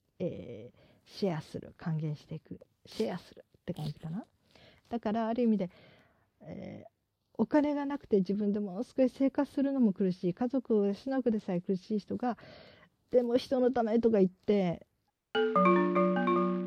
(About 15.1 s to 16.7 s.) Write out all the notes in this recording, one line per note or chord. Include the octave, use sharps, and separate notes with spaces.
B3 A4
F#3
F4
D4
F#3 F4
B3
F4
F#3